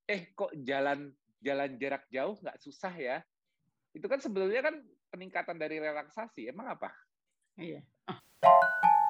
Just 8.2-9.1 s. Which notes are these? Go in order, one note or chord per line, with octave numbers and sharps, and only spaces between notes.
C#5 E5 F5 G5 A5 C6
F#6
G#5 A5